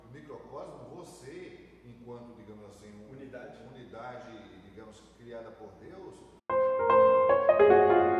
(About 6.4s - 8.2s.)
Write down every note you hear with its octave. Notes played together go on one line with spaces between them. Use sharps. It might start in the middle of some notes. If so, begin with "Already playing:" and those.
C5
A#4
C5
C#5
D#5
G#4
F#4
F4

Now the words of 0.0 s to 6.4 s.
microcosmo, você, enquanto, digamos assim, um- Unidade. unidade, digamos, criada por Deus,